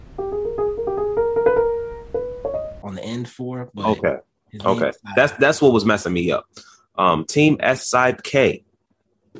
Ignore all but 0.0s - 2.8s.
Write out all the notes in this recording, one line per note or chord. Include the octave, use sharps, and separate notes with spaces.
G4
G#4
A#4
G#4
A#4
G4
G#4
A#4
A#4
B4
A#4
B4
C#5
D#5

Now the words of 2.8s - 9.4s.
on the end for, but okay, okay, that's that's what was messing me up. Um, Team S Sibe K,